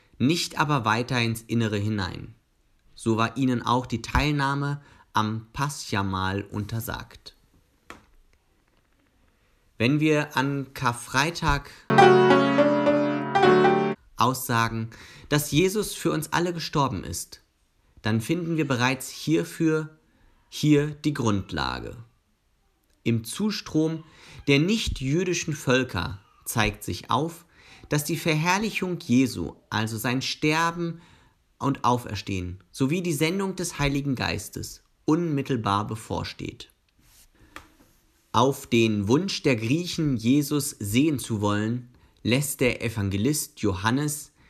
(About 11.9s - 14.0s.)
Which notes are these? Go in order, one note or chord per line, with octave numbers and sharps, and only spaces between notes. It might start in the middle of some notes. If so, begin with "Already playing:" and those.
Already playing: C#3 F#3 A3
G4
F#4
C#4
D4
D4
G4
D3 F#3 A3 F#4
G4